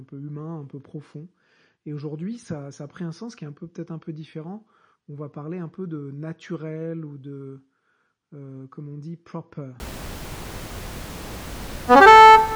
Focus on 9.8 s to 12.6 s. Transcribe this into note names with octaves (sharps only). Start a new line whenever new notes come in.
B3
C#4
G4
A4